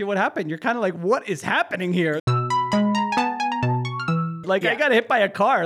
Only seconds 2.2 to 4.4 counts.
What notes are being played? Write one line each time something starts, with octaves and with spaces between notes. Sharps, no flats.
B2 E6
B5
G#3 B5
A#5
G#5
B3 A5
G#5
A#5
B2 A5
C#6
F6
E3 E6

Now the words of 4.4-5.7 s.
Like I got hit by a car.